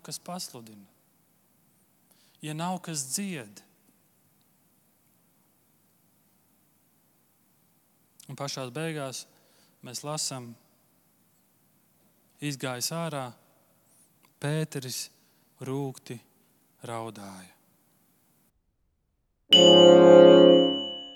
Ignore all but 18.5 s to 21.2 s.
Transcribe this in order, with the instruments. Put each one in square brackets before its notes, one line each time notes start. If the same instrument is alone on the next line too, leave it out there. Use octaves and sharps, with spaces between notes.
[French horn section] G#2 F3 C#4 [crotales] F#7